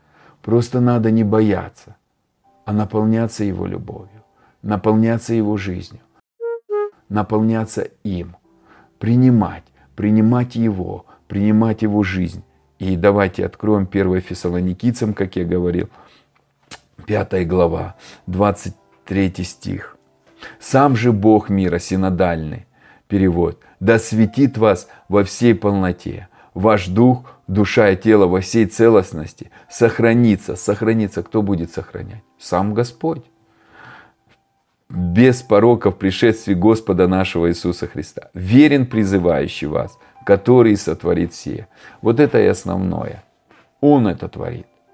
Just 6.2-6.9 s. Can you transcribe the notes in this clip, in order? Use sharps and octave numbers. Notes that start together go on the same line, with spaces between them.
A#4
G#4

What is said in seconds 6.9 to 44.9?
наполняться им, принимать, принимать его, принимать его жизнь и давайте откроем 1 Фессалоникийцам, как я говорил, 5 глава, 23 стих. «Сам же Бог мира, синодальный, перевод, да светит вас во всей полноте, ваш дух, душа и тело во всей целостности сохранится. Сохранится. Кто будет сохранять? Сам Господь. Без пороков пришествия Господа нашего Иисуса Христа. Верен призывающий вас– который сотворит все. Вот это и основное. Он это творит.